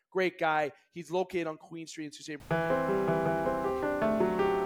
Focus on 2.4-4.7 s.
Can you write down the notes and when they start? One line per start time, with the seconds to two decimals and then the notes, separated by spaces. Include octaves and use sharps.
2.51 E3
2.70 C4
2.88 G3
3.08 E3
3.26 E3
3.46 C4
3.64 G4
3.83 D4
4.02 A3
4.20 F#3
4.39 G4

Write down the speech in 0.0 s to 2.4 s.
Great guy. He's located on Queen Street in Sault Ste.